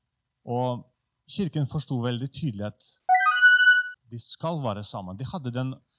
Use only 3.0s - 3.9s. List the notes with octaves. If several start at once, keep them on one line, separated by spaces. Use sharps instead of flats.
F#5
B6
G6
D#6
F#6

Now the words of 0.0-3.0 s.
Og Kirken forsto veldig tydelig at